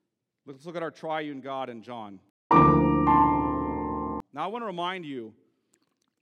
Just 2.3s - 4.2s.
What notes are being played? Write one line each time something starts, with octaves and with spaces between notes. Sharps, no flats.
D2 D3 F3 A#3 E4 A#5 D6
A5 C6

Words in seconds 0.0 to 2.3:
Let's look at our triune God in John.